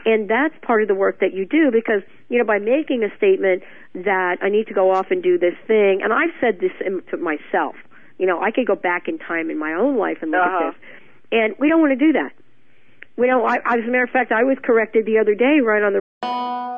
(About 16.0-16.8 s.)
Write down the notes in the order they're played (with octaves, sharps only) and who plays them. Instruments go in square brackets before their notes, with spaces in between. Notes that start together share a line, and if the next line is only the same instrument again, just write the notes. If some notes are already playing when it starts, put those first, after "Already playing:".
[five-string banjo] B3